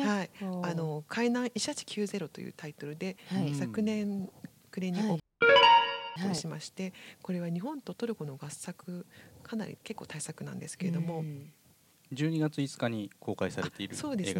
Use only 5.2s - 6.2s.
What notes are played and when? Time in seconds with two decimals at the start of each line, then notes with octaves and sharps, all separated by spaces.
5.42 A#4
5.49 C#5
5.56 B5
5.63 A#5